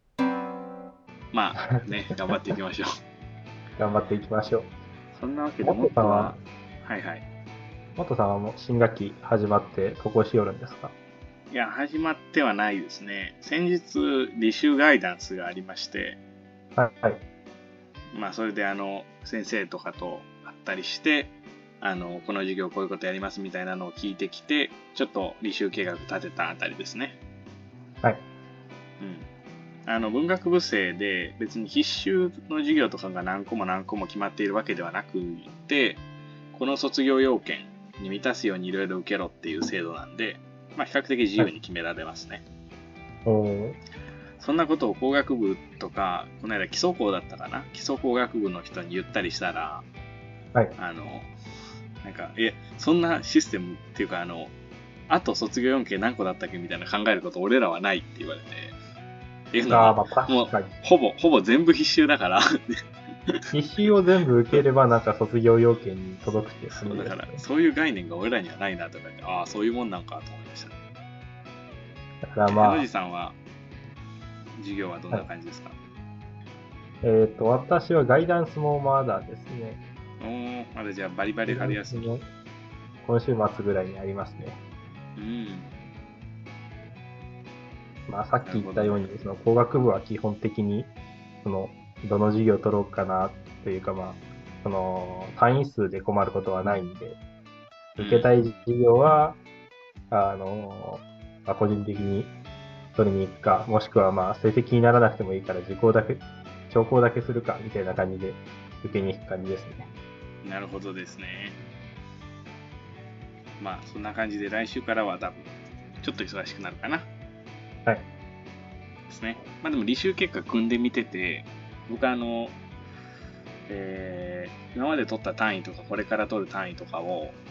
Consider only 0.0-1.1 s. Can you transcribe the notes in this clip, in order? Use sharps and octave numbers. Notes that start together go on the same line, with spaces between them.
F#3 C4 C#4 B4 D5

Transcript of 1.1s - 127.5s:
まあ ね、頑張っていきましょう。頑張っていきましょう。そんなわけで、もっとさんは、はいはい。元さんはもう新学期始まって渡航しよるんですか？いや、始まってはないですね。先日、履修ガイダンスがありまして、はい。はい。まあ、それであの先生とかと会ったりしてあのこの授業こういうことやりますみたいなのを聞いてきてちょっと履修計画立てたあたりですね。はい。うん、あの文学部生で別に必修の授業とかが何個も何個も決まっているわけではなくてこの卒業要件に満たすようにいろいろ受けろっていう制度なんで、まあ、比較的自由に決められますね。おーそんなことを工学部とか、この間基礎工だったかな？基礎工学部の人に言ったりしたら、はいあの、なんか、え、そんなシステムっていうか、あの、あと卒業4件何個だったっけみたいな考えること俺らはないって言われて、っていうのは、まあ確かに。ほぼ、ほぼ全部必修だから、必修を全部受ければ、なんか卒業要件に届くってそうだから。そういう概念が俺らにはないなとか言って、ああ、そういうもんなんかと思いました。だからまあ野地、さんは、授業はどんな感じですか、えっ、と、私はガイダンスもまだですね。おー、まだじゃあバリバリ春休み。今週末ぐらいにありますね。うん。まあ、さっき言ったように、その工学部は基本的に、その、どの授業を取ろうかなというか、まあ、その、単位数で困ることはないんで、受けたい授業は、あの、まあ、個人的に取りに行くか、もしくはまあ、成績にならなくてもいいから、受講だけ、聴講だけするか、みたいな感じで受けに行く感じですね。なるほどですね。まあ、そんな感じで来週からは多分、ちょっと忙しくなるかな。はい。ですね。まあでも、履修結果組んでみてて、僕あの、えー今まで取った単位とか、これから取る単位とかを、